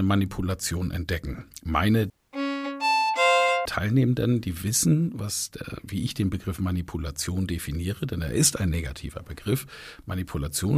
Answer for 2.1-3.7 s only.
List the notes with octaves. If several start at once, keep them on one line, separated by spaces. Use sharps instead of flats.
C#4
A5
C5 F5